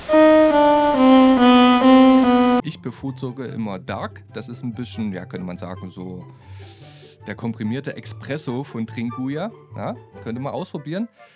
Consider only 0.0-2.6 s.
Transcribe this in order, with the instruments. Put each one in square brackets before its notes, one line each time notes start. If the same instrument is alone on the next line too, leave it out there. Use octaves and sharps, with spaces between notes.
[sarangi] D#4
D4
C4
B3
C4
B3